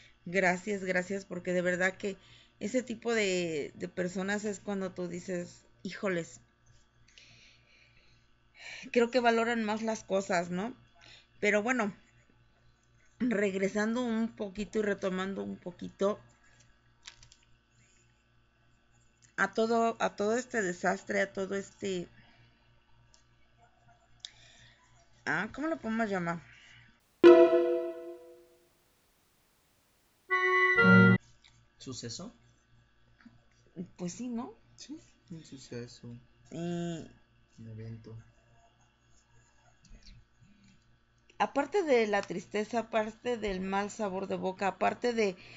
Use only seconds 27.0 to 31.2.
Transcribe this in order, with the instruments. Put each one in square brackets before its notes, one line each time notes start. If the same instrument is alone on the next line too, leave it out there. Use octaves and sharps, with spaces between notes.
[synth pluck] F4 B4 E5
[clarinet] F#4 [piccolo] B6
[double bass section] A#2 F#3 [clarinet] A#4 [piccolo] B6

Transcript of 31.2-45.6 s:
¿Suceso? Pues sí, ¿no? Sí, un suceso, Eh, un evento. Aparte de la tristeza, aparte del mal sabor de boca, aparte de